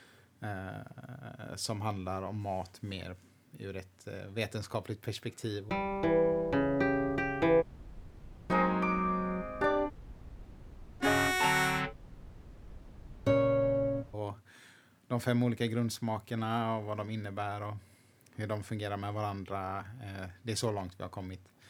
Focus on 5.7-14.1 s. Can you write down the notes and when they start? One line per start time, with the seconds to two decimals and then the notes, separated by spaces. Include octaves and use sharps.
5.71 G3
6.03 E3
6.53 C#3
6.80 G4
7.18 G4
7.42 E3
8.50 F#3 G#3 A#3 C4 D#4
8.82 D6
9.61 D4 G4 D5
11.02 G2 C#3 C#4 F#4 G#4 D#5
11.40 D3 F#3 C4 A5 A#5
13.26 A#2 C#3 C#4 C#5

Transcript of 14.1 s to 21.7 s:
och de fem olika grundsmakerna och vad de innebär och hur de fungerar med varandra. Eh, det är så långt vi har kommit.